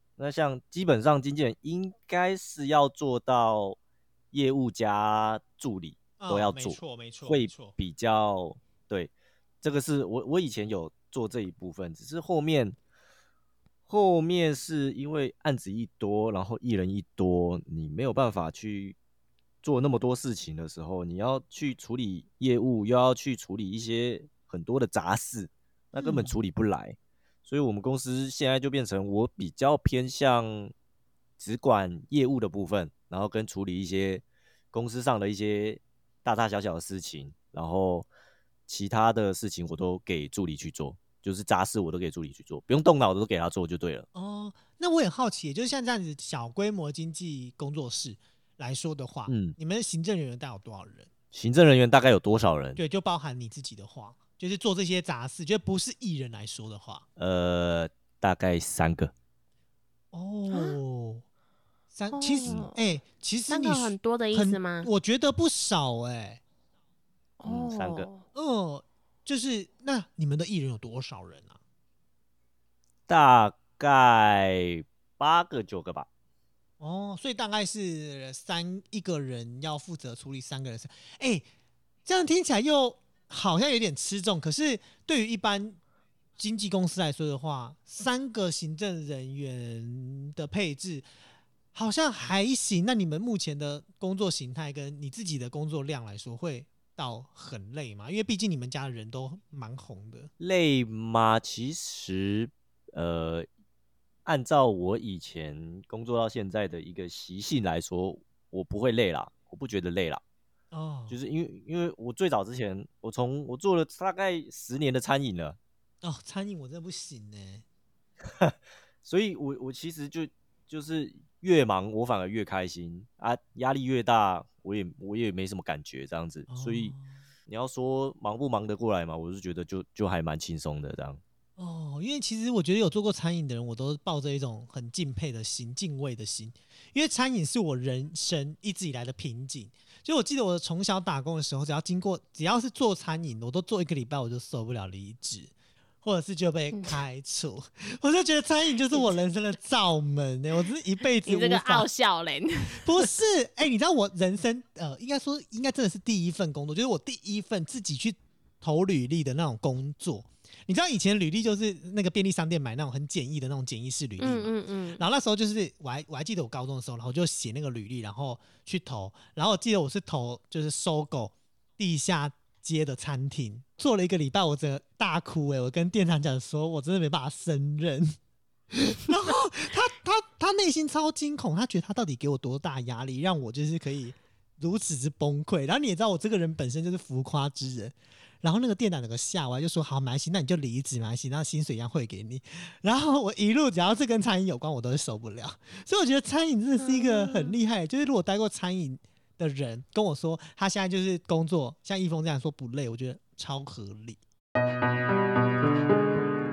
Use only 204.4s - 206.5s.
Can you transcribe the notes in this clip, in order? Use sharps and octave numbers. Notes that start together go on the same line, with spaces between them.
B2 D#5
B2
G3
B2
D3
G#3
D3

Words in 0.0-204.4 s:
那像基本上经纪人应该是要做到业务加助理都要做，嗯没错，没错，会。比较对。这个是我我以前有做这一部分，只是后面后面是因为案子一多，然后艺人一多，你没有办法去做那么多事情的时候，你要去处理业务，又要去处理一些很多的杂事，那根本嗯处理不来。所以我们公司现在就变成我比较偏向只管业务的部分，然后跟处理一些公司上的一些大大小小的事情，然后其他的事情我都给助理去做，就是杂事我都给助理去做，不用动脑的都给他做就对了。哦，那我也好奇，也就是像这样子小规模经济工作室来说的话，嗯你们的行政人员大概有多少人？行政人员大概有多少人？对，就包含你自己的话，就是做这些杂事，就不是艺人来说的话，呃，大概三个。哦，三，其实，哦哎、其实你三个很多的意很思吗？我觉得不少哎、嗯三个哦嗯，就是那你们的艺人有多少人啊？大概八个九个吧。哦，所以大概是三一个人要负责处理三个人事，哎、这样听起来又好像有点吃重。可是对于一般经纪公司来说的话，三个行政人员的配置好像还行。那你们目前的工作形态跟你自己的工作量来说，会到很累吗？因为毕竟你们家的人都蛮红的。累吗？其实，呃，按照我以前工作到现在的一个习性来说，我不会累啦，我不觉得累啦。哦，就是因为因为我最早之前，我从我做了大概十年的餐饮了，哦，餐饮我真的不行呢、所以我我其实就就是越忙我反而越开心啊，压力越大我也我也没什么感觉这样子，所以哦你要说忙不忙得过来嘛，我是觉得就就还蛮轻松的这样。哦，因为其实我觉得有做过餐饮的人，我都抱着一种很敬佩的心、敬畏的心，因为餐饮是我人生一直以来的瓶颈。就我记得我从小打工的时候，只要经过只要是做餐饮，我都做一个礼拜我就受不了离职，或者是就被开除。我就觉得餐饮就是我人生的罩门呢、我真是一辈子你这个傲笑人，不是，哎、你知道我人生呃，应该说应该真的是第一份工作，就是我第一份自己去投履历的那种工作。你知道以前履历就是那个便利商店买那种很简易的那种简易式履历嘛？嗯嗯嗯，然后那时候就是我还我还记得我高中的时候，然后就写那个履历，然后去投。然后我记得我是投就是搜狗地下街的餐厅，做了一个礼拜，我真的大哭哎、我跟店长讲说，我真的没办法胜任。然后他他他内心超惊恐，他觉得他到底给我多大压力，让我就是可以如此之崩溃。然后你也知道我这个人本身就是浮夸之人，然后那个店长整个吓完就说好，没关系，那你就离职，没关系，那薪水一样汇给你。然后我一路只要是跟餐饮有关，我都是受不了。所以我觉得餐饮真的是一个很厉害，就是如果待过餐饮的人跟我说，他现在就是工作像易峰这样说不累，我觉得超合理，